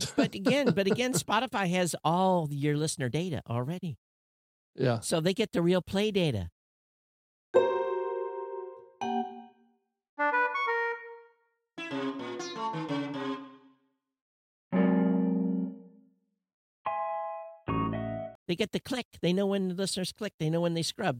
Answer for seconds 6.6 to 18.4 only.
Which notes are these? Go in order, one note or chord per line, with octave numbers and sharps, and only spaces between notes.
F#4 G4 A#4 C5 A#5
A#3 G4 F#5 G5
D4
B4
C#6
A#4
E4
C3
A#2
F4
A3
D#3
C#3
C3
F#3 G#3 C4 A#4 D5
E5 G#5 C6
A1 F#3 D#4 C#6
D#5 E5 F#5